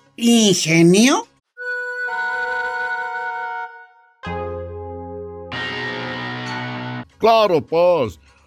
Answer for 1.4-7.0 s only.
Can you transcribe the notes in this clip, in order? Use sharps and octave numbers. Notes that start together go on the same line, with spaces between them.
B4 F#6
A#4 F#5
F2 G#4 C5
B2 D#4
A5 F#6 C#7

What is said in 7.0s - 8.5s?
Claro, pues.